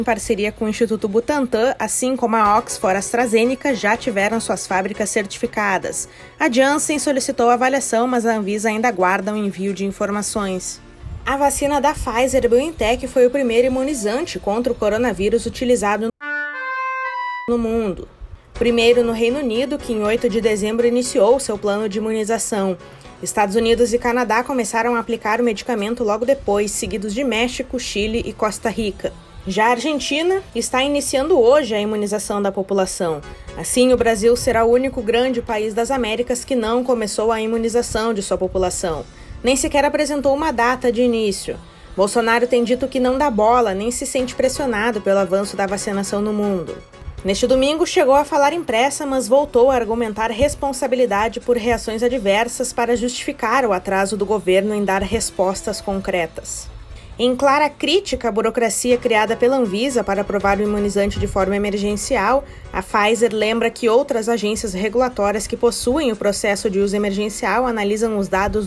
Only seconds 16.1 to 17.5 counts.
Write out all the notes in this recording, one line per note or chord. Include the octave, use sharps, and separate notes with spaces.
D4
C5
C5
B5